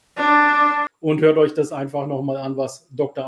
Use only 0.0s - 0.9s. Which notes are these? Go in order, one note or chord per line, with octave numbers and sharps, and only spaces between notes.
D4